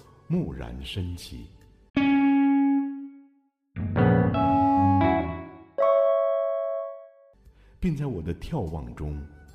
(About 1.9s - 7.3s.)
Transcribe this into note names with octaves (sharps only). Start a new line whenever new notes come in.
C#4
F#1 E2 G#2
A#1 C#3 B3
C#4 E5
G2
E2 E4 F#4
C#5 E5 C#6